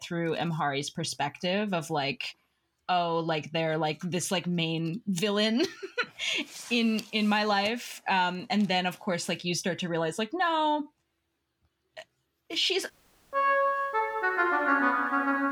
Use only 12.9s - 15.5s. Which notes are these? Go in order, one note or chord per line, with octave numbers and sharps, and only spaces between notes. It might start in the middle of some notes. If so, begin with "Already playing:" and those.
C#5
A4
F#4
F4
D4
C#4
B3
C#4
C#4